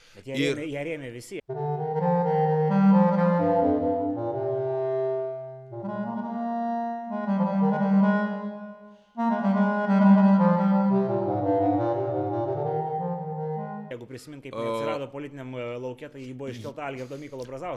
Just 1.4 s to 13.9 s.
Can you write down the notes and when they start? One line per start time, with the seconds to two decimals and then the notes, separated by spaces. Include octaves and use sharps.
1.49 C3
1.54 D3
1.78 D#3
1.95 D#3
2.01 F3
2.24 D#3
2.46 D#3
2.70 G3
2.93 F3
3.11 G3
3.17 F3
3.39 G2
3.62 F2
3.79 G2
4.15 A#2
4.32 C3
5.71 A#2
5.84 G3
5.88 G#3
6.05 A#3
6.16 G#3
6.22 A#3
7.09 G#3
7.26 G3
7.40 F3
7.45 G3
7.62 D#3
7.71 G#3
7.79 G3
8.02 G#3
9.18 A#3
9.31 G#3
9.42 G3
9.55 G#3
9.87 G3
10.00 G#3
10.05 G3
10.17 G#3
10.22 G3
10.39 F3
10.57 G3
10.73 G3
10.91 C3
11.08 A#2
11.21 A#2
11.25 G#2
11.42 G2
11.60 G#2
11.77 A#2
11.95 C3
12.12 G#2
12.30 A#2
12.47 C3
12.56 D3
12.64 D#3
12.81 D#3
12.99 F3
13.16 D#3
13.34 D#3
13.57 G#3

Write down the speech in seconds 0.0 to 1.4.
Bet ją rėmė, ir, ją rėmė visi,